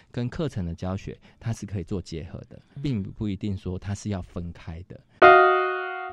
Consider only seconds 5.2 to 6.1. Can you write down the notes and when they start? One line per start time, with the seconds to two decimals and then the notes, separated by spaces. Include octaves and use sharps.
5.22 F#4 D#5 F5